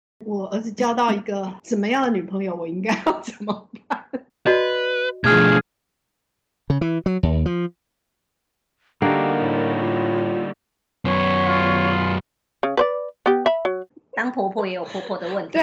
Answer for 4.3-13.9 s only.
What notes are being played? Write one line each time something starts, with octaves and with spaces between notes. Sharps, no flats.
F#4 B4 D5 D#5
B2 D3 F3 A3 G#4 F6 G#6
C#3
E3
F#3
D#2
F3
D3 G3 A#3 D#4 F#4 G4 A#4
A2
F4
F#2 B3 C#5
F4
C#3
B4 C5 D5
B3 G4
E5 B5
F#3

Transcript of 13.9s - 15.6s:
当婆婆也有婆婆的问题、啊。